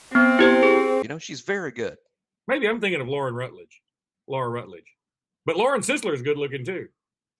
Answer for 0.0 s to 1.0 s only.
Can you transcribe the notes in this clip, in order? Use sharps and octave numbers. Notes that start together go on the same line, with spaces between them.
B3 C4
E4 G4 C5
G#4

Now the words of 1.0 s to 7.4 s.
You know, she's very good. Maybe I'm thinking of Lauren Rutledge. Laura Rutledge. But Lauren Sisler is good looking too.